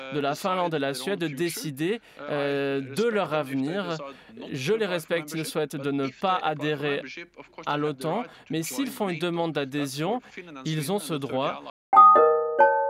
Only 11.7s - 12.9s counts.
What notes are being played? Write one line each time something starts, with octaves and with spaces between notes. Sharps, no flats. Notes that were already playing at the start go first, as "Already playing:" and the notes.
G5 A5 D#6
A#4 B4 D#5
C#5 A5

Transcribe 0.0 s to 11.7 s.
de la Finlande et de la Suède de décider euh, de leur avenir. Je les respecte, ils souhaitent de ne pas adhérer à l'OTAN, mais s'ils font une demande d'adhésion, ils ont ce droit.